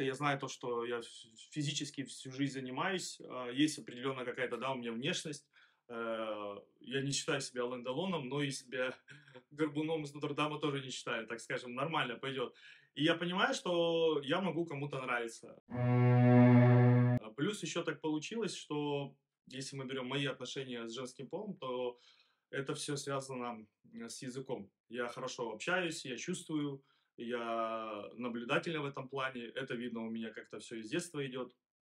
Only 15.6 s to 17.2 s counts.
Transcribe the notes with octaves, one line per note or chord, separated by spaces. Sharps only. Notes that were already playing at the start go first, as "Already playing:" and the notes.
B2